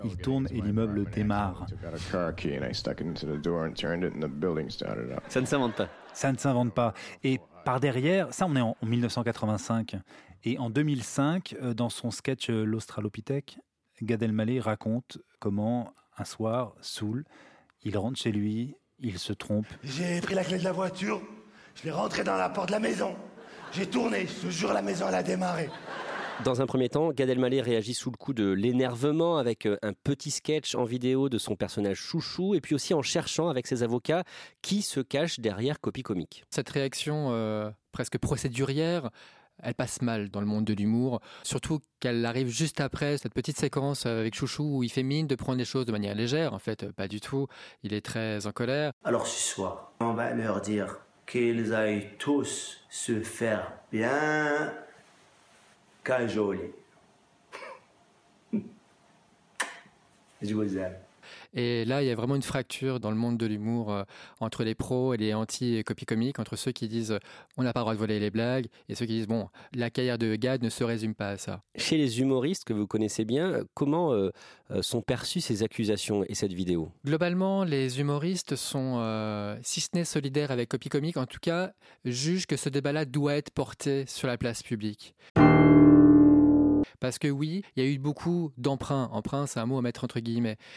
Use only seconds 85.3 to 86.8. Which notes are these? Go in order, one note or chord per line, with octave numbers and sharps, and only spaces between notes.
D#1 D4 C6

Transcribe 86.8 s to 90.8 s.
Parce que oui, il y a eu beaucoup d'emprunts. Emprunt, c'est un mot à mettre entre guillemets.